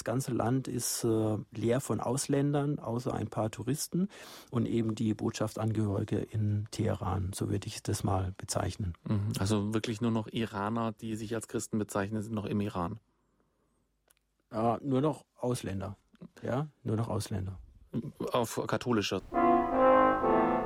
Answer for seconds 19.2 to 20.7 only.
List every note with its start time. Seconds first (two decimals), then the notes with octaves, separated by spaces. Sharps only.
19.33 C#3 B3 E4 F4
19.71 G#1 C4
20.20 A2 C3 E3 F3 A3 B3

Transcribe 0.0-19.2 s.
ganze Land ist äh, leer von Ausländern, außer ein paar Touristen und eben die Botschaftsangehörige in Teheran. So würde ich das mal bezeichnen. Mhm. Also wirklich nur noch Iraner, die sich als Christen bezeichnen, sind noch im Iran. Ja, nur noch Ausländer. Ja, nur noch Ausländer. Auf katholischer